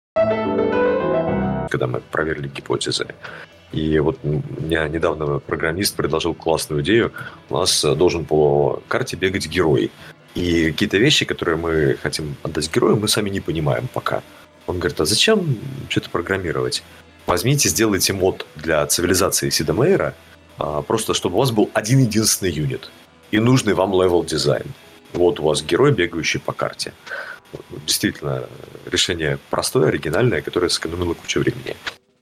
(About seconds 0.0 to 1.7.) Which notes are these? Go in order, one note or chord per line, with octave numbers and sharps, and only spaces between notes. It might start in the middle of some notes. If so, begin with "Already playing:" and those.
A2 E5
A4
G3 B3 D4 G4
A4
G2 B4
C5
E3 B3 F#4 C5
E5
C2 F#5